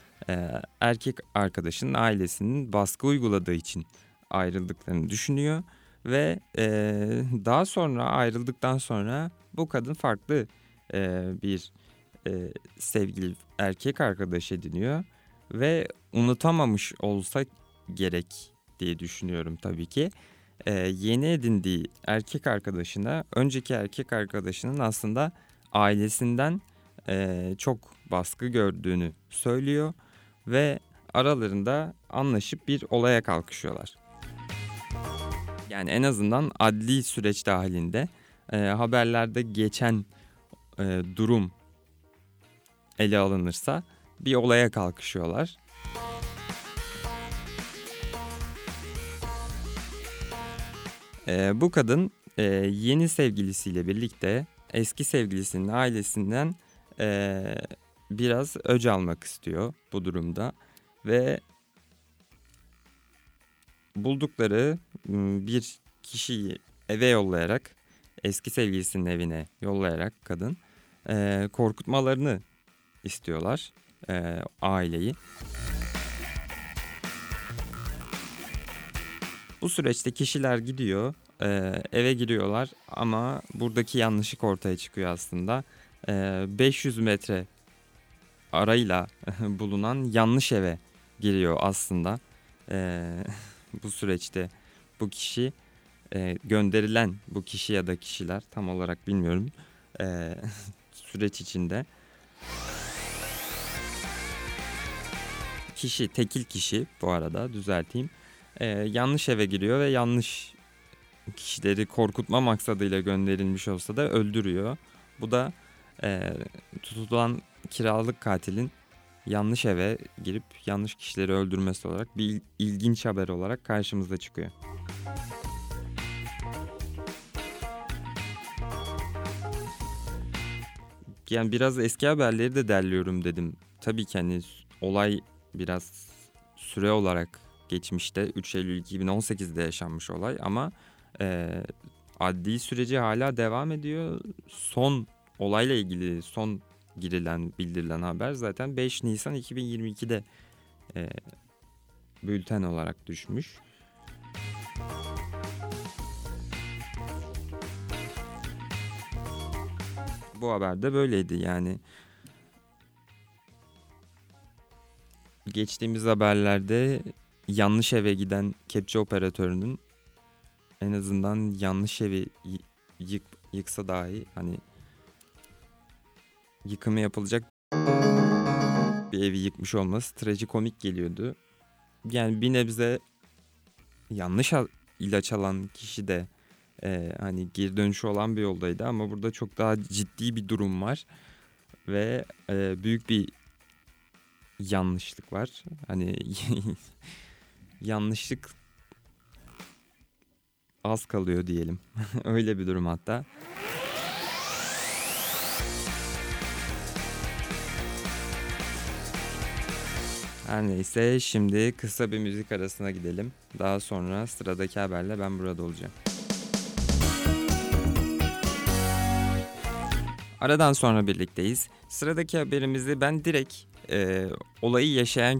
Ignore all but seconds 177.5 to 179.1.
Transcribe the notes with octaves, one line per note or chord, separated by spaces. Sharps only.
D#2
C#3
G#3
D#2
D#2
C#3
G#3
D#2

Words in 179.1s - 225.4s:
bir evi yıkmış olması trajikomik geliyordu. Yani bir nebze yanlış ilaç alan kişi de e, hani geri dönüşü olan bir yoldaydı ama burada çok daha ciddi bir durum var ve e, büyük bir yanlışlık var. Hani yanlışlık az kalıyor diyelim. Öyle bir durum hatta. Her neyse şimdi kısa bir müzik arasına gidelim. Daha sonra sıradaki haberle ben burada olacağım. Aradan sonra birlikteyiz. Sıradaki haberimizi ben direkt e, olayı yaşayan